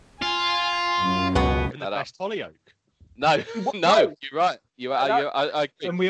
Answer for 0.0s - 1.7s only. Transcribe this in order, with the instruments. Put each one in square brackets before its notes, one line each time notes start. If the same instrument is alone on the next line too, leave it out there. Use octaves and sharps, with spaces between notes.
[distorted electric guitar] F4 [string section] G#5
[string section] F#2
[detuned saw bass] C#2 [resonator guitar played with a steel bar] B2 B3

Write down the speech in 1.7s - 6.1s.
even that the up. best Hollioake. No, no, no. you're right. You are. You, I, I agree. And we